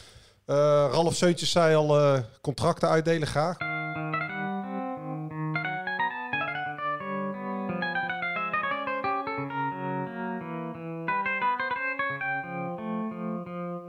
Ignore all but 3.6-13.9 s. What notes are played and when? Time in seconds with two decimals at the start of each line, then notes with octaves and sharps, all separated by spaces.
3.61 D#3 F5
3.96 D#3
4.14 E5
4.21 F5
4.29 G3 F#5
4.64 C4
4.97 D#3
5.31 D#3
5.56 F5
5.64 F#3 F#5
5.87 G#5
5.99 B3 A#5
6.11 A5
6.33 D3 G#5
6.41 E5
6.48 F5
6.55 F#5
6.66 D3
6.78 D5
7.00 G3 C#5
7.34 B3
7.69 F3
7.82 G#5
7.95 G5
8.03 F3
8.10 F#5
8.22 F5
8.36 G#3 E5
8.54 D#5
8.63 C#5
8.71 C#4 D5
8.87 C5
9.04 C#4 G4
9.27 A4
9.38 C#3
9.50 A#4
9.72 F#3
10.07 A#3
10.41 E3
10.75 E3
11.08 G3 B4
11.26 C5
11.42 B3 B4
11.60 C5
11.71 B4
11.76 C#4 C5
11.99 C#5
12.10 C#3
12.21 G5
12.44 F3
12.78 A3
13.11 F3
13.46 F3